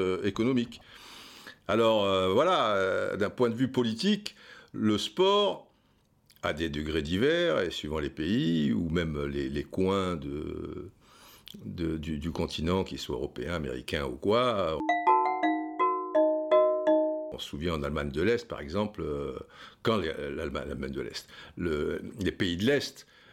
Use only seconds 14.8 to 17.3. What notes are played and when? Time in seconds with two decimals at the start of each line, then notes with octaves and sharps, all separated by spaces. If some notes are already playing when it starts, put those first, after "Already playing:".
Already playing: D#4
14.89 F5
15.07 F#4 A#4 A5
15.25 F#5
15.43 D#4 F5
15.79 F#4 A#4
16.15 D#4 D#5
16.51 F#4 A#4 D#5
16.87 D#4 D#5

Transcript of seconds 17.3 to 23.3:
On se souvient en Allemagne de l'Est, par exemple, euh, quand l'Allemagne de l'Est, les pays de l'Est